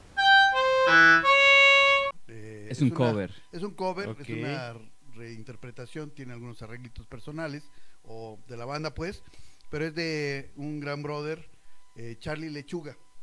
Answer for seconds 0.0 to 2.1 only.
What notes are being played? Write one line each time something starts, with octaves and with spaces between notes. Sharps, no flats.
G5
C5
E3
C#5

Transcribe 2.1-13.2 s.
eh, Es un una- cover. Es un cover, es una reinterpretación, tiene algunos arreglitos personales o de la banda pues, pero es de un gran brother, eh, Charlie Lechuga.